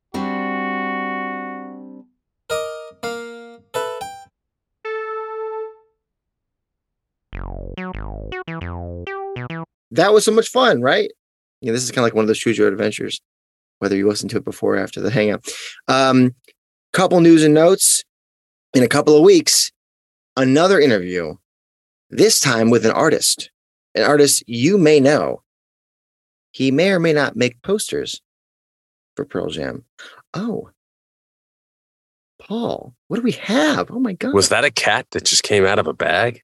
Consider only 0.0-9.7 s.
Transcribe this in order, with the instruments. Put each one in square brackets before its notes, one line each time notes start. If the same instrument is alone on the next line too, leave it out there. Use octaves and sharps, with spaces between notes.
[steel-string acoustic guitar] G3 C4 D4 [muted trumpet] F#4
[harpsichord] A#4 D#5 D6
A#3 F5
A4 B4 E5
G5
[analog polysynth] A4
[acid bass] F#1
F#3
G#1
F#4
E3
F2
G4
B2
E3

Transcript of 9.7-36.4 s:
that was so much fun, right? You know, this is kind of like one of those choose your adventures, whether you listen to it before or after the hangout. Um, couple news and notes in a couple of weeks another interview, this time with an artist, an artist you may know. He may or may not make posters for Pearl Jam. Oh, Paul, what do we have? Oh my God. Was that a cat that just came out of a bag?